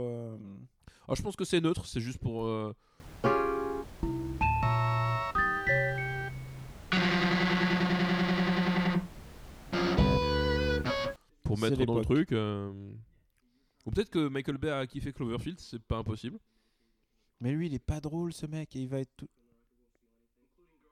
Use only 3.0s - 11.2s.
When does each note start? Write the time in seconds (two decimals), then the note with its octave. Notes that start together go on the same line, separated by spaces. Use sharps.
3.24 C#4 F4 G4 G#4
4.03 C2 D#4 E4
4.41 D2 A2 A5 D#7 E7
4.63 A#2 C#5 E5 A#5
5.35 F#3 D#4 G4 D#6 A6
5.67 C3 C#5 A6 B6
5.98 C#7
6.93 F3 F#3
9.73 F#2 F3
9.98 G1 C2 F2 B4
10.21 D2
10.85 B2 C#5